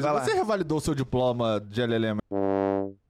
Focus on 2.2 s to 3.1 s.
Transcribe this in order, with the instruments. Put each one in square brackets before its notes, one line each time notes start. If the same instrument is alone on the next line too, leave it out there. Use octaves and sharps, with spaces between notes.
[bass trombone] G2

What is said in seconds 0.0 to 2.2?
coisa. Você revalidou o seu diploma de LLM